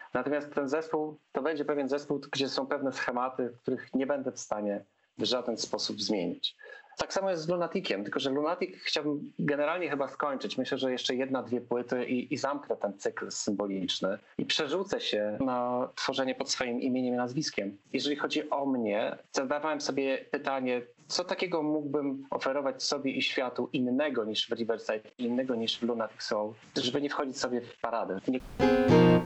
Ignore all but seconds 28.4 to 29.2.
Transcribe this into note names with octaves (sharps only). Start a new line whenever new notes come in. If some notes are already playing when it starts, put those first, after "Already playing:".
B3 C4 G#4
B2 F3 D#4 A#4